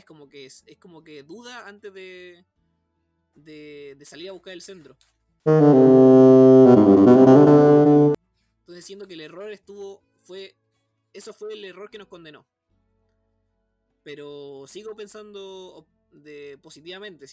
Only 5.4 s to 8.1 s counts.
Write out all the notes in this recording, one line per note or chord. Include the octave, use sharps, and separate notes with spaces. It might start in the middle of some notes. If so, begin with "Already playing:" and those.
D#3
D3
C3
B2
G#2
G2
G2
B2
C3
C3
D3
D3
D3